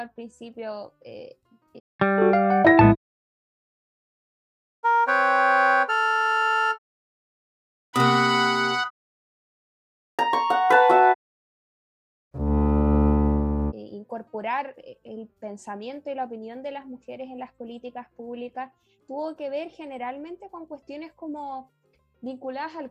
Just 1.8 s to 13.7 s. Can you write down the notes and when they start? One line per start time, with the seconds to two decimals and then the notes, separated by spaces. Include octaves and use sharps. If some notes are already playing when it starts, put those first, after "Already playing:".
2.01 G3
2.18 F#4 A4
2.33 F5
2.50 F#5
2.64 E4 A#6
2.79 A#1 A2 G#3 B3 A5
4.84 A#4
5.07 C4 B4 C#5 G5
5.89 A4 F6
7.96 C3 A#3 F#5 B5 D#6
10.19 A#5
10.33 C#6
10.50 F#5
10.70 B4 A5
10.89 F#4 E5
12.38 D2